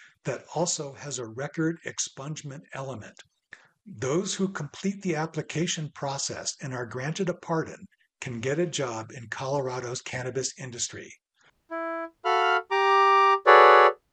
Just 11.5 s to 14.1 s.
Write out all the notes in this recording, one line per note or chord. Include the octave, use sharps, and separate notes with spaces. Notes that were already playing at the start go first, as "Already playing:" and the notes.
E4
F#4 A4 F5 B5 F6
G4 A#5 D6
F#4 G#4 A4 B4 C#5 D5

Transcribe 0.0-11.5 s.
that also has a record expungement element. Those who complete the application process and are granted a pardon can get a job in Colorado's cannabis industry.